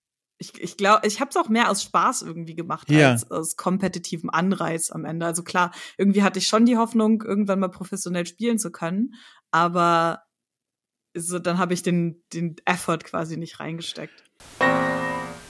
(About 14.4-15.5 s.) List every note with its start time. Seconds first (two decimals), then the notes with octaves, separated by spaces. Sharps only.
14.61 E2 A#2 C4 B5 C#6 A#6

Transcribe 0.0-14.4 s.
ich, ich glaube, ich habe es auch mehr aus Spaß irgendwie gemacht ja. als aus kompetitiven Anreiz am Ende. Also klar, irgendwie hatte ich schon die Hoffnung, irgendwann mal professionell spielen zu können, aber so, dann habe ich den, den Effort quasi nicht reingesteckt.